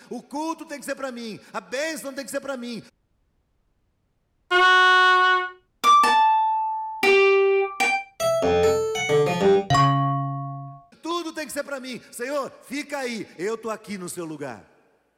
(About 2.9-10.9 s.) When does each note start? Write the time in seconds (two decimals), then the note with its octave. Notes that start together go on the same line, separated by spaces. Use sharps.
4.51 F#4
5.84 D6
6.03 A5
7.03 G4
7.80 G5
8.20 E5
8.43 F2
8.63 A4
8.95 F#5
9.09 D3
9.27 F3
9.41 G2
9.70 C#3 F5 C#6